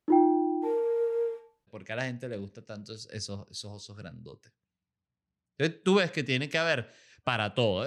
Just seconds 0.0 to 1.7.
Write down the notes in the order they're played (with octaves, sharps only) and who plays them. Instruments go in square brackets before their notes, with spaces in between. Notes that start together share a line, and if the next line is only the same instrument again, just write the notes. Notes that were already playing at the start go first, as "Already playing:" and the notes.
[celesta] D#4 F4 G5
[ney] A#4 [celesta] A5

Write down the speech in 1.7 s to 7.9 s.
¿Por qué a la gente le gusta tanto esos, esos osos grandotes? Entonces, tú ves que tiene que haber para todo.